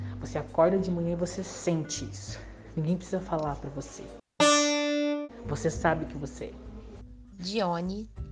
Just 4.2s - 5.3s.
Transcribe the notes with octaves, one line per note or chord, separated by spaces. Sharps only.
D4